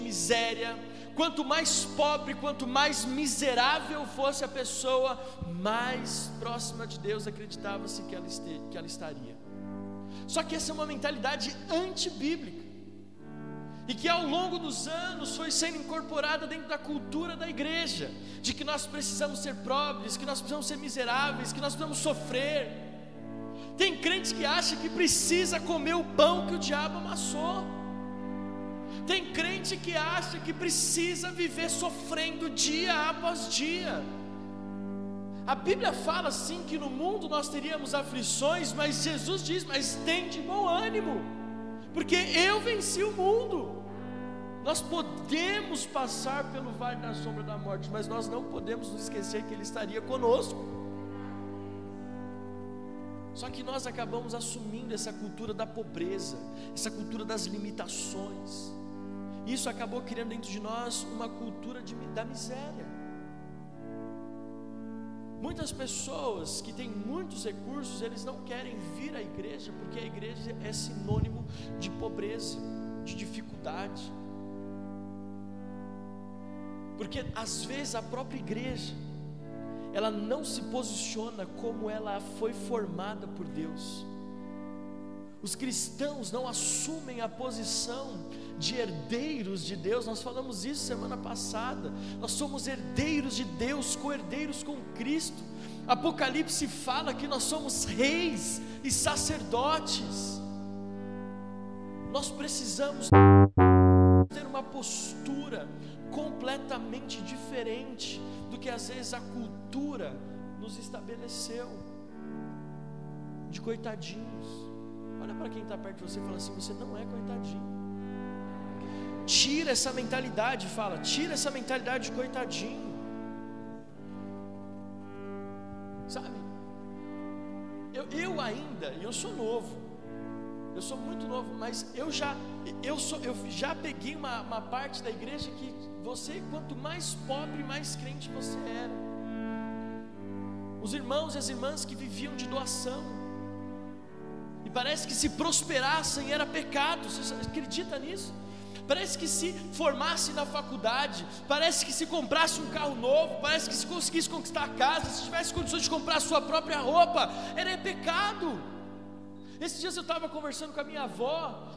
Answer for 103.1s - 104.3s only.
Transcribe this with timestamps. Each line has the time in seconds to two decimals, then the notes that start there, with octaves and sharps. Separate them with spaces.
103.12 G2
103.57 F#2